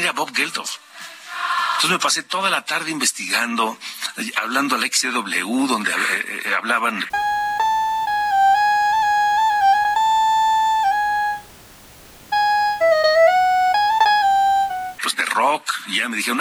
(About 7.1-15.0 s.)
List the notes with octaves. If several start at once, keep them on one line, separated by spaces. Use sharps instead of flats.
G#5
A5
G#5
G5
G#5
A5
G#5
A5
G#5
G5
G#5
G#5
A5
G5
G#5
G#5
E5
D#5
D#5
E5
F#5
G#5
A5
A5
G#5
G5
F#5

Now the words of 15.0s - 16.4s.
pues de rock, y ya me dijeron,